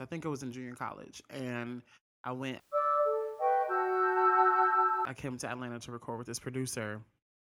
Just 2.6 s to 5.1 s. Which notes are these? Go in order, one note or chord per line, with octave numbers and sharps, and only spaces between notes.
D5 D6 E6
A4
B4 D#5 G5 C#6
F#4 A5 E6 G6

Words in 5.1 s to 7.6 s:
I came to Atlanta to record with this producer